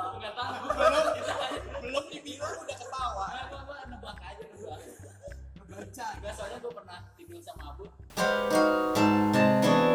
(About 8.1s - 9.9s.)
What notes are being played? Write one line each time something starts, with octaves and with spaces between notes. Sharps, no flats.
G#3 G4 B4 C5 F5 F#5
D#4 F#4 F5
G#2 E5 A5
C3 G#3 A5
E3 B3 D4 E4 F#4 G#4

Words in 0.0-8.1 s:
Nggak tahu. Belum belum dibilang udah ketawa. Gua gua nebak aja gua. Baca. Enggak soalnya gua pernah tidur sama Abu.